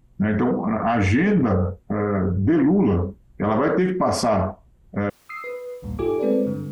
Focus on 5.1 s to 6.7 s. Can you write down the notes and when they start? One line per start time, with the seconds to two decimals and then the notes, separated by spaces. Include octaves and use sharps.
5.29 D#6 E6 C7
5.44 B4
5.82 A1 D2 G2 A#2
5.99 D#4 F4 G4 A4 G#5 D6
6.19 G#3 C4 A4 B4 D5
6.46 G2 D3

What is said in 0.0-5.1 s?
Né? Então, a agenda de Lula, ela vai ter que passar